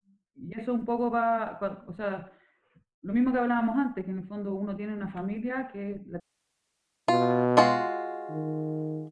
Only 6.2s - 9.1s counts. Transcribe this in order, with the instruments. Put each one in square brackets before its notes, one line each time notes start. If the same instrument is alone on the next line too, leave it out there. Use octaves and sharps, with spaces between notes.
[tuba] B2 [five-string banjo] F4
[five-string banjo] G#3 F4 F#4
[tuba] D#3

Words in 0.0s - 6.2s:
y eso un poco va, o sea, lo mismo que hablábamos antes, que en el fondo uno tiene una familia que la